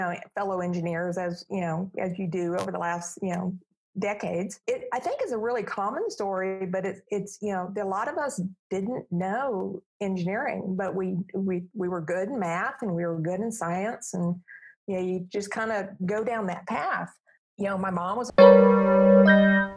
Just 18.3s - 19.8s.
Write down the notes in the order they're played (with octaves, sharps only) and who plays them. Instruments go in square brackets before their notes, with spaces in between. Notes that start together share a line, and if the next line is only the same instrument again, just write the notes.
[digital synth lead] G3 [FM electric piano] A#4 B4 C#5
[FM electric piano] D#5 G6 A#6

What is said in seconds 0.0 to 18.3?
know fellow engineers, as you know, as you do over the last you know decades, it I think is a really common story. But it's it's you know a lot of us didn't know engineering, but we we we were good in math and we were good in science, and you know you just kind of go down that path you know, my mom was